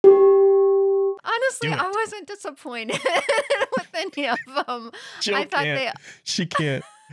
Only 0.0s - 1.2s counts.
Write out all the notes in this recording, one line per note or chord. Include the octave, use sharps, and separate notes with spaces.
G4